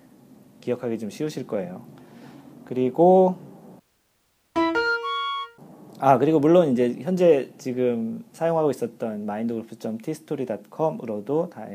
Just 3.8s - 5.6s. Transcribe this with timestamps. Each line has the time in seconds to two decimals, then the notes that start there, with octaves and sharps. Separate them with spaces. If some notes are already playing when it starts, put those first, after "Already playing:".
4.56 E4 B5
4.75 A#4 F6
5.03 C#6